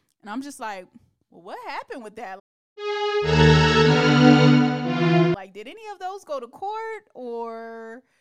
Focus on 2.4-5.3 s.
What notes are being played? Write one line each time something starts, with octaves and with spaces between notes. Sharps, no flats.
G#4
D#2 A4 A#5 E6 F#6 G#6
D3 B3 F#5 F6
E3 F4